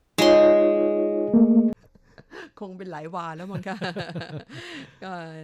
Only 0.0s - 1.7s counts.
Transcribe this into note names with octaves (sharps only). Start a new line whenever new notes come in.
G#3 D#4 F4 C#5 C6
A3 A#3